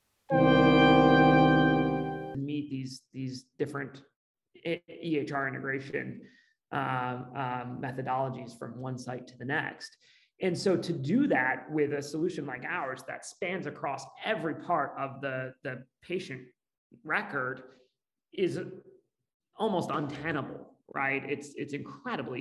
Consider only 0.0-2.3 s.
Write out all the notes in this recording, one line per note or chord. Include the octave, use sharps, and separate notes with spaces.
C2 D#3 B3 G4 C5 G5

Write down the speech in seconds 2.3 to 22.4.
meet these, these different EHR integration um, um, methodologies from one site to the next. And so to do that with a solution like ours that spans across every part of the, the patient record is almost untenable, right? It's, it's incredibly